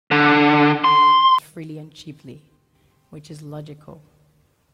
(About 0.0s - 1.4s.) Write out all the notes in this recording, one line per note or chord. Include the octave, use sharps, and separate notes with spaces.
D3
C6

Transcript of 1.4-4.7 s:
freely and cheaply, which is logical.